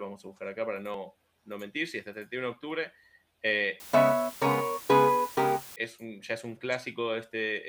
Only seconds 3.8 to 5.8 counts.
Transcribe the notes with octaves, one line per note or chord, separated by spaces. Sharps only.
C#3 G#3 B3 C#5 E5
C#3 G#3 B3 A#4 C#5
C#3 G#3 B3 G#4 B4
C#3 G#3 B3 G4 A#4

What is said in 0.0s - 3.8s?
vamos a buscar acá para no, no mentir. Si hasta el 31 de octubre eh,